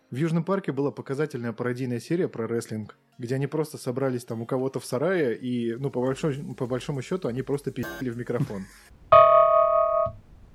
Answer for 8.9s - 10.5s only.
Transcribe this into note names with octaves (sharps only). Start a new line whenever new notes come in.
D#5 E5 C#6 D#6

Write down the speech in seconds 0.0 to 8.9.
В Южном парке была показательная пародийная серия про рестлинг, где они просто собрались там у кого-то в сарае, и, ну, по большому, по большому счету, они просто пи***ли в микрофон.